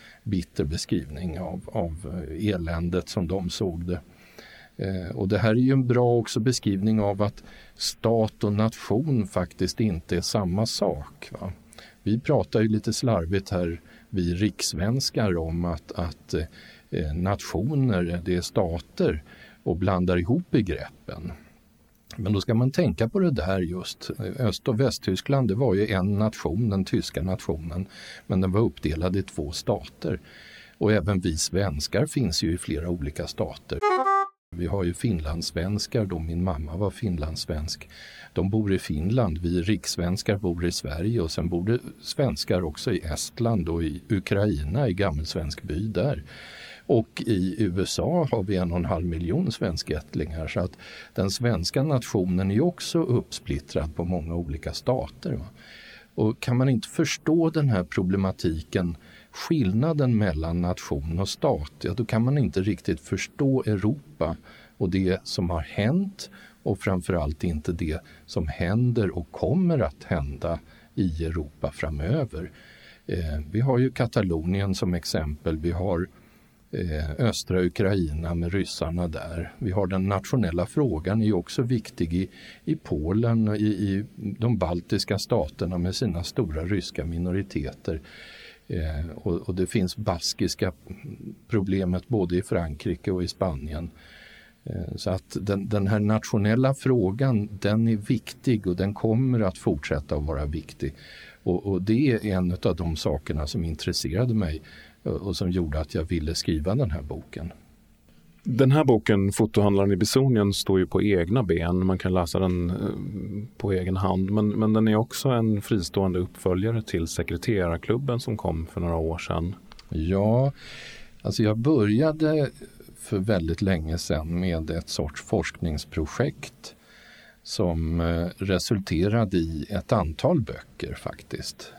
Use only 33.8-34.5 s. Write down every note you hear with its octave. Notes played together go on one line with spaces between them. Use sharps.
G#4
F#4
C4
G4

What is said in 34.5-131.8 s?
Vi har ju finlandssvenskar, då min mamma var finlandssvensk. De bor i Finland, vi rikssvenskar bor i Sverige och sen bor det svenskar också i Estland och i Ukraina, i gammelsvensk by där. Och i USA har vi en och en halv miljon svenskättlingar så att den svenska nationen är också uppsplittrad på många olika stater. Och kan man inte förstå den här problematiken skillnaden mellan nation och stat, ja då kan man inte riktigt förstå Europa och det som har hänt och framförallt inte det som händer och kommer att hända i Europa framöver. Eh, vi har ju Katalonien som exempel, vi har eh, östra Ukraina med ryssarna där. Vi har den nationella frågan är också viktig i, i Polen och i, i de baltiska staterna med sina stora ryska minoriteter. Eh, och, och, det finns baskiska problemet både i Frankrike och i Spanien. Eh, så att den, den, här nationella frågan den är viktig och den kommer att fortsätta att vara viktig. Och, och det är en av de sakerna som intresserade mig eh, och som gjorde att jag ville skriva den här boken. Den här boken, Fotohandlaren i Bisonien, står ju på egna ben. Man kan läsa den eh, på egen hand. Men, men den är också en fristående uppföljare till Sekreterarklubben som kom för några år sedan. Ja, alltså jag började för väldigt länge sedan med ett sorts forskningsprojekt som eh, resulterade i ett antal böcker faktiskt.